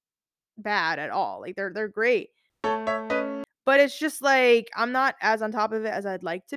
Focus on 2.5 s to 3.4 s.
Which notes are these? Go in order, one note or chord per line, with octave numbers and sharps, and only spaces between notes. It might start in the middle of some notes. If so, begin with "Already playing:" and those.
A3 A4 C#5
C#5 E5
C#4 B4 D#5